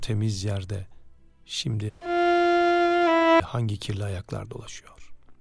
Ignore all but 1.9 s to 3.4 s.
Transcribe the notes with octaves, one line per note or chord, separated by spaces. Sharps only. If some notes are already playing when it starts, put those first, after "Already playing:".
F4
E4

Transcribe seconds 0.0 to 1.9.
temiz yerde şimdi